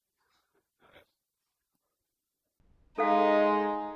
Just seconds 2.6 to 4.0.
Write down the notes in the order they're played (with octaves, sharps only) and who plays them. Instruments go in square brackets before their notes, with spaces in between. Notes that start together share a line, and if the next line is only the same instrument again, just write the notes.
[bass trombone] G#3 [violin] D#4 [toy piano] A4 F5